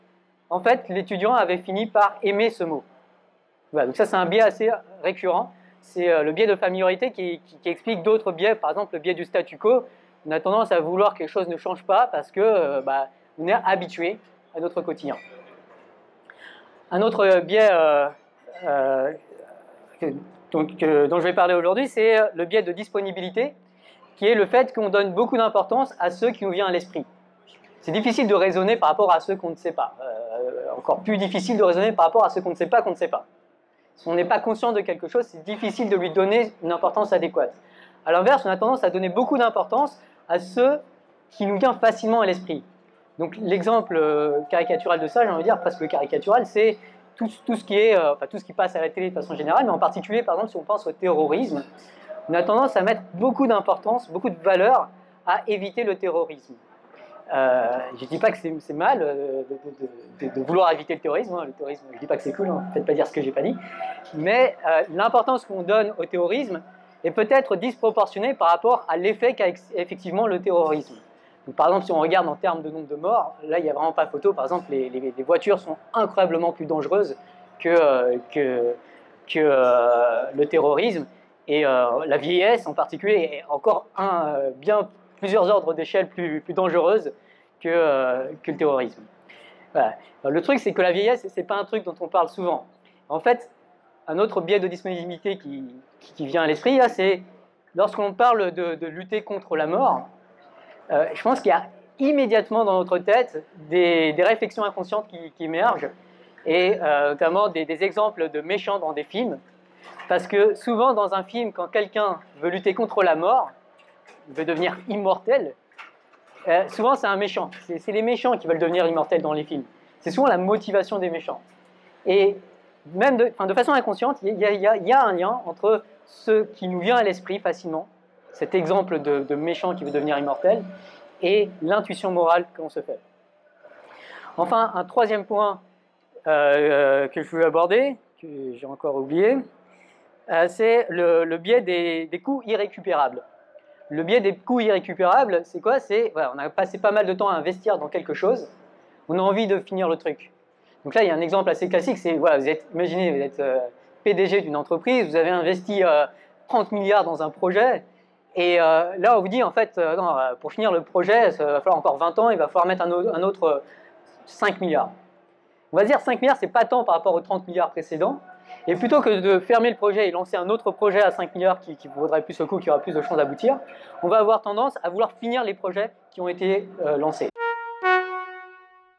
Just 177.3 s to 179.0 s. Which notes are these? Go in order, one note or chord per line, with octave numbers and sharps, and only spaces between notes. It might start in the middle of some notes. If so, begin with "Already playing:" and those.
A#4
F#4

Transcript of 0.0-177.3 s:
en fait, l'étudiant avait fini par aimer ce mot. Voilà, donc ça, c'est un biais assez récurrent c'est euh, le biais de familiarité qui, explique d'autres biais, par exemple le biais du statu quo. On a tendance à vouloir que quelque chose ne change pas parce que euh, bah, on est habitué à notre quotidien. Un autre biais euh, dont je vais parler aujourd'hui, c'est le biais de disponibilité, qui est le fait qu'on donne beaucoup d'importance à ceux qui nous viennent à l'esprit. C'est difficile de raisonner par rapport à ceux qu'on ne sait pas. encore plus difficile de raisonner par rapport à ceux qu'on ne sait pas qu'on ne sait pas. Si on n'est pas conscient de quelque chose, c'est difficile de lui donner une importance adéquate. A l'inverse, on a tendance à donner beaucoup d'importance à ceux qui nous viennent facilement à l'esprit. Donc l'exemple euh, caricatural de ça, j'ai envie de dire presque caricatural, c'est tout, ce qui euh, enfin, tout ce qui passe à la télé de façon générale, mais en particulier, par exemple, si on pense au terrorisme, on a tendance à mettre beaucoup d'importance, beaucoup de valeur à éviter le terrorisme. Euh, je ne dis pas que c'est mal de, vouloir éviter le terrorisme. Hein. Le terrorisme, je ne dis pas que c'est cool, ne hein. faites pas dire ce que j'ai pas dit. Mais l'importance qu'on donne au terrorisme est peut-être disproportionnée par rapport à l'effet qu'a effectivement le terrorisme. Par exemple, si on regarde en termes de nombre de morts, là, il n'y a vraiment pas photo. Par exemple, les, voitures sont incroyablement plus dangereuses que, que, que le terrorisme. Et la vieillesse en particulier est encore un, bien plusieurs ordres d'échelle plus, plus dangereuses que, euh, que le terrorisme. le truc, c'est que la vieillesse, c'est pas un truc dont on parle souvent. En fait, un autre biais de disponibilité qui, qui, vient à l'esprit, c'est lorsqu'on parle de, lutter contre la mort, euh, je pense qu'il y a immédiatement dans notre tête des, réflexions inconscientes qui, émergent, et euh, notamment des, exemples de méchants dans des films. Parce que souvent dans un film, quand quelqu'un veut lutter contre la mort, veut devenir immortel, euh, souvent c'est un méchant. C'est les méchants qui veulent devenir immortels dans les films. C'est souvent la motivation des méchants. Et même de, façon inconsciente, il y, a un lien entre ce qui nous vient à l'esprit facilement, cet exemple de, méchant qui veut devenir immortel, et l'intuition morale qu'on se fait. Enfin, un troisième point euh, euh, que je veux aborder, que j'ai encore oublié, euh, c'est le, biais des, des, coûts irrécupérables. Le biais des coûts irrécupérables, c'est quoi? C'est voilà, on a passé pas mal de temps à investir dans quelque chose, on a envie de finir le truc. Donc là, il y a un exemple assez classique, c'est voilà, vous êtes, imaginez, vous êtes PDG d'une entreprise, vous avez investi 30 milliards dans un projet, et là, on vous dit en fait, non, pour finir le projet, ça va falloir encore 20 ans, il va falloir mettre un autre, un autre 5 milliards. On va dire 5 milliards, c'est pas tant par rapport aux 30 milliards précédents. Et plutôt que de fermer le projet et lancer un autre projet à 5 milliards qui, vaudrait plus le coup, qui aura plus de chances d'aboutir, on va avoir tendance à vouloir finir les projets qui ont été euh, lancés.